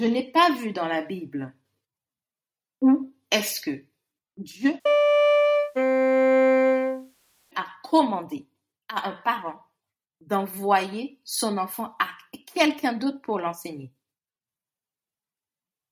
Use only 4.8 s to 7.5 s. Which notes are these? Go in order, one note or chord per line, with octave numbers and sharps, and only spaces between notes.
D5
C4